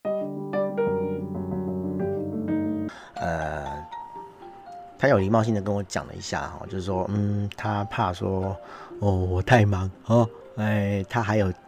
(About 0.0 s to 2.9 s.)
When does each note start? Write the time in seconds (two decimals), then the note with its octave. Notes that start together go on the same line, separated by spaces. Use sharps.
0.05 G3 D#5
0.21 D3
0.37 G3
0.53 G3 D5
0.70 G3
0.78 A#4
0.86 F#2
1.02 D3
1.18 G3
1.35 F#2
1.51 F#2
1.68 F#2
1.84 D3
2.00 G2 G4
2.16 D#4
2.32 A3
2.48 G2 D#4
2.65 A3